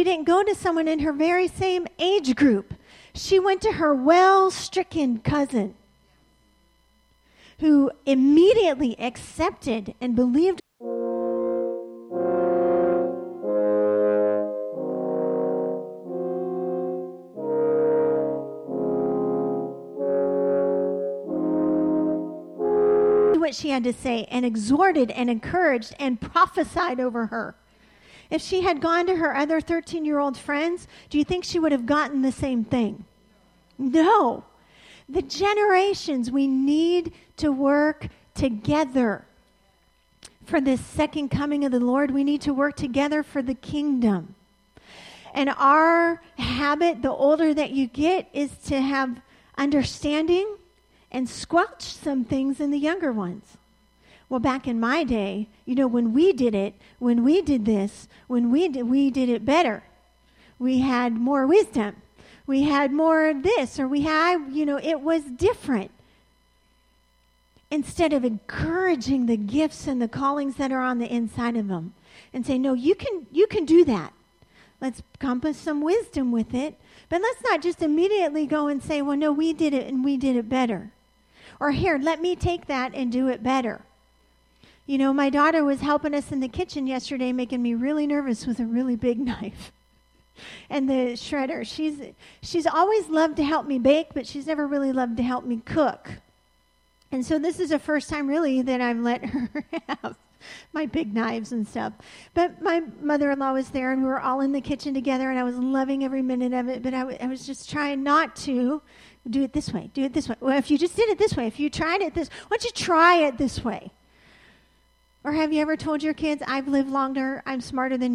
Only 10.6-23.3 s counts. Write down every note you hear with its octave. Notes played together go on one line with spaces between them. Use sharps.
A#3 F4 C5
A#2 F#3 C4 F4 C5
G#3 D#4 G#4 C5
D#3 F#3 C4 D#4 A#4
F3 C4 F#4 C5
C#3 G#3 D#4 A#4
C#3 F3 G#3 C4
F#3 C#4 G#4 C#5
F3 G#3 C4 D#4
F3 C4 F4 G#4 C5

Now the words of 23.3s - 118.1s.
what she had to say and exhorted and encouraged and prophesied over her. If she had gone to her other 13 year old friends, do you think she would have gotten the same thing? No. The generations, we need to work together for this second coming of the Lord. We need to work together for the kingdom. And our habit, the older that you get, is to have understanding and squelch some things in the younger ones. Well, back in my day, you know, when we did it, when we did this, when we did, we did it better. We had more wisdom. We had more of this, or we had, you know, it was different. Instead of encouraging the gifts and the callings that are on the inside of them and say, no, you can, you can do that. Let's compass some wisdom with it. But let's not just immediately go and say, well, no, we did it and we did it better. Or here, let me take that and do it better. You know, my daughter was helping us in the kitchen yesterday, making me really nervous with a really big knife. and the shredder. She's she's always loved to help me bake, but she's never really loved to help me cook. And so this is the first time really that I've let her have my big knives and stuff. But my mother-in-law was there, and we were all in the kitchen together, and I was loving every minute of it. But I, w- I was just trying not to do it this way, do it this way. Well, if you just did it this way, if you tried it this, why don't you try it this way? Or have you ever told your kids, I've lived longer, I'm smarter than